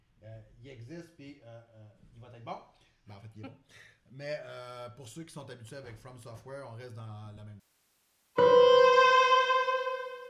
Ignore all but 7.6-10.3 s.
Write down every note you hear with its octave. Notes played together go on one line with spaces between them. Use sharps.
B4 C5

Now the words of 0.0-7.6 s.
euh, il existe, puis euh, euh, il va être bon. Ben, en fait, il est bon. Mais euh, pour ceux qui sont habitués avec From Software, on reste dans la même